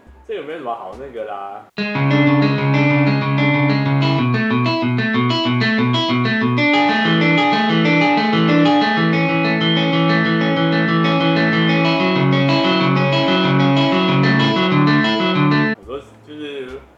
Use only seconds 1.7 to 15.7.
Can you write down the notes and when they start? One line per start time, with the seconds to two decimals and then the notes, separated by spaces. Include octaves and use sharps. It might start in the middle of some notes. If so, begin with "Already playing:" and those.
1.78 G#3
1.95 C#3
2.11 D4
2.27 C#3
2.42 G#3
2.58 C#3
2.74 D4
2.90 C#3
3.07 G#3
3.22 C#3
3.38 D4
3.54 C#3
3.70 G#3
3.86 C#3
4.02 E4
4.19 B2
4.34 A3
4.51 B2
4.66 E4
4.82 B2
4.98 A3
5.14 B2
5.30 E4
5.45 B2
5.61 A3
5.78 B2
5.94 E4
6.09 B2
6.25 A3
6.41 B2
6.58 D4
6.73 G#4
6.89 A3
7.05 E3
7.21 D4
7.38 G#4
7.53 A3
7.70 E3
7.85 D4
8.01 G#4
8.17 A3
8.33 E3
8.49 D4
8.65 G#4
8.81 A3
8.97 E3
9.13 C#4
9.29 E3
9.45 A3
9.61 E3
9.77 C#4
9.93 E3
10.09 A3
10.25 E3
10.41 C#4
10.57 E3
10.72 A3
10.88 E3
11.04 C#4
11.20 E3
11.36 A3
11.53 E3
11.69 C#4
11.85 E4
12.00 F#3
12.16 C#3
12.32 C#4
12.49 E4
12.65 F#3
12.80 C#3
12.96 C#4
13.13 E4
13.28 F#3
13.44 C#3
13.60 C#4
13.77 E4
13.92 F#3
14.08 C#3
14.23 A3
14.40 E4
14.56 F#3
14.72 D3
14.87 A3
15.04 E4
15.20 F#3
15.35 D3
15.51 A3